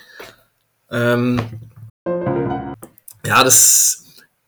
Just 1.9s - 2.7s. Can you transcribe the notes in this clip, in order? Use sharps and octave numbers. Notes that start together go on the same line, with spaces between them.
F3 C5
C5
C#2
A#4
C#2 F#5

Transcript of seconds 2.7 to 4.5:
ja, das